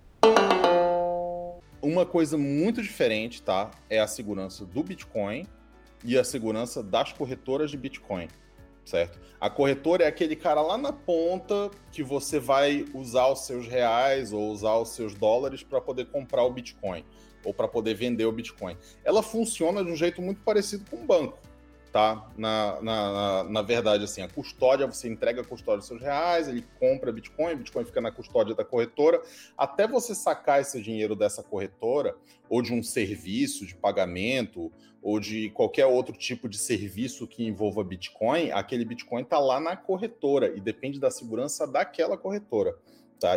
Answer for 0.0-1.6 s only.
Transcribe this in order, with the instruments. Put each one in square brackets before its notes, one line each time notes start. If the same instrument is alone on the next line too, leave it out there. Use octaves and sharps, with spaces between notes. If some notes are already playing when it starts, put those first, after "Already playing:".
[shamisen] A3
G3
F#3
F3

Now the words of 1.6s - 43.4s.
uma coisa muito diferente, tá? É a segurança do Bitcoin e a segurança das corretoras de Bitcoin, certo? A corretora é aquele cara lá na ponta que você vai usar os seus reais ou usar os seus dólares para poder comprar o Bitcoin ou para poder vender o Bitcoin. Ela funciona de um jeito muito parecido com um banco tá? Na, na, na, verdade, assim, a custódia, você entrega a custódia dos seus reais, ele compra Bitcoin, Bitcoin fica na custódia da corretora, até você sacar esse dinheiro dessa corretora, ou de um serviço de pagamento, ou de qualquer outro tipo de serviço que envolva Bitcoin, aquele Bitcoin está lá na corretora e depende da segurança daquela corretora. Tá?